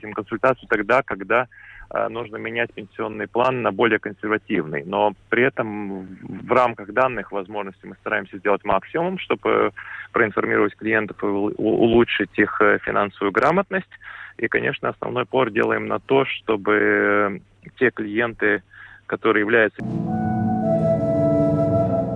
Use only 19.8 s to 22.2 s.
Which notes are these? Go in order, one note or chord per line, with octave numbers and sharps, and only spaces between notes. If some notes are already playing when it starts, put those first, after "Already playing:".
Already playing: B1 A3 E4
E3
A2 F#5
B1
A3
E1 E5
E1 E5
D3 E5
D2
E1
E1
B1
C4